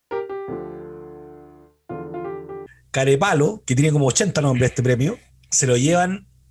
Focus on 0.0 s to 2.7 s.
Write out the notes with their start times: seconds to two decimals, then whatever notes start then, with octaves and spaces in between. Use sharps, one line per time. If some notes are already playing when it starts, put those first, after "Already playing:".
0.11 G4 A#4
0.29 G4
0.48 D2 D3 F3
1.89 E2 D3 F3 F4
2.14 F4
2.24 G4
2.49 G4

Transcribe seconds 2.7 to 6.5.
cara de palo, que tiene como 80 nombres este premio, se lo llevan